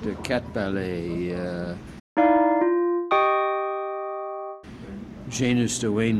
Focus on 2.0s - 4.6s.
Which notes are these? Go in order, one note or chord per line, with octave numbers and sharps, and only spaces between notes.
D#4 E4 D5 F5
F4
G4 D#5 G5 C#6 D#6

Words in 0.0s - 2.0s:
de quatre ballets.